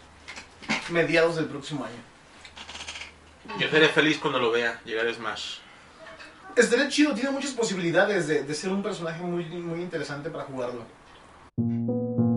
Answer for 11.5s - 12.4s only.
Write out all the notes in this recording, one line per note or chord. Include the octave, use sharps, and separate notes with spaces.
A#2
B3
A#2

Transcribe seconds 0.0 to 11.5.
Mediados del próximo año. Yo seré feliz cuando lo vea llegar a Smash. Estaría chido, tiene muchas posibilidades de, de ser un personaje muy, muy interesante para jugarlo.